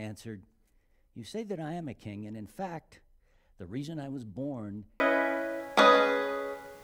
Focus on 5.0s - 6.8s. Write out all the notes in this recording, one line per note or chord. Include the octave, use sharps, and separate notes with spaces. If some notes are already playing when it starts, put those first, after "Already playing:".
Already playing: C#4 E4 B4 D#5
C#4 G#4 B4 D#5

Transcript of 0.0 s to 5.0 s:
answered, You say that I am a king, and in fact, the reason I was born